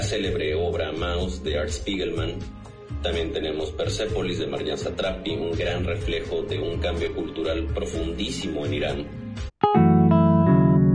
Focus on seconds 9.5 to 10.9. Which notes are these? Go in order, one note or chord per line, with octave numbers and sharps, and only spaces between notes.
G#4
F#2 E3 A3 F#4
E4
D#2 C#3 F#3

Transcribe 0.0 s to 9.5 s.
célebre obra Mouse de Art Spiegelman. También tenemos Persepolis de Marjan Satrapi, un gran reflejo de un cambio cultural profundísimo en Irán.